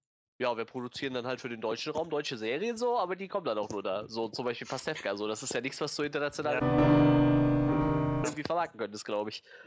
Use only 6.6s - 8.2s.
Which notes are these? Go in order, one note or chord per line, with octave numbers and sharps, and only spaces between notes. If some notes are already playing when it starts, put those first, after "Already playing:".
Already playing: C3 D#3 B3 D4 B4
C3 D#3 D4
C3 D#3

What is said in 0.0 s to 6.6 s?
ja, wir produzieren dann halt für den deutschen Raum deutsche Serien so, aber die kommen dann auch nur da. So zum Beispiel Pastewka. So, das ist ja nichts, was du international Ja.